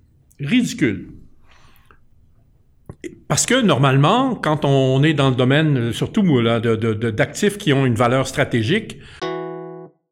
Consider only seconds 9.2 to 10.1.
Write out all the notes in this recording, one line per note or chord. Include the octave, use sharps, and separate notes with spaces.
E3 F#4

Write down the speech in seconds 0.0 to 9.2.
Ridicule. Parce que normalement, quand on est dans le domaine, euh, surtout là, de- d'actifs qui ont une valeur stratégique,